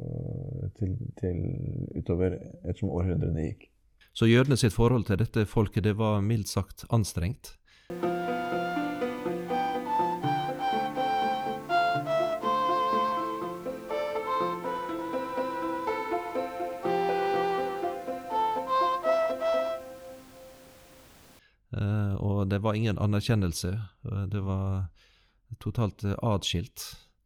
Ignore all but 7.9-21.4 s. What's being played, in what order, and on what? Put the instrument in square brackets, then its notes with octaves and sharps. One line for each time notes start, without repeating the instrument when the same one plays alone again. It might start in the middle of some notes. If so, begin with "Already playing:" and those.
Already playing: [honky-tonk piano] F3 B3
[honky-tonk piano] F3 [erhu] F5
[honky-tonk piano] B3
F3
D4
B3
F3
[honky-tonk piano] B3 [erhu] G5
[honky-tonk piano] B3
[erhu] A5
[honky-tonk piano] F3
[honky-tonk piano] D3 [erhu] G5
[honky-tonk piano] C4
[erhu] G5
[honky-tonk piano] A3
[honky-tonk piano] C4 [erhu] G5
[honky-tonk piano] A3
A3
[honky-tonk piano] F4 [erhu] F5
[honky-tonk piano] D3
[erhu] E5
[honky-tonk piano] F4
[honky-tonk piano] A3 [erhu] C5
[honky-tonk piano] F4
A3
E4
F3
C4
[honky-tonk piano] A4 [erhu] D5
[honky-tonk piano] A4
[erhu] C5
[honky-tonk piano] F3
[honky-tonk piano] C4 [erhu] B4
[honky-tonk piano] E4
[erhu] B4
[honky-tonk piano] C4
C4
E4
A4
F4
C4
F4
[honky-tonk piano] F3 [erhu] G4
[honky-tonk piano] B4
F3
C4
F4
C4
[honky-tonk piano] C4 [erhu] A4
[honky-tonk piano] C4
[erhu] C5
[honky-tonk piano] F4
[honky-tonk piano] C4 [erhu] E5
[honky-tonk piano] C4
[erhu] E5
[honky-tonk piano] C4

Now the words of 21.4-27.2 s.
Eh, og det var ingen anerkjennelse. Eh, det var totalt adskilt. atskilt.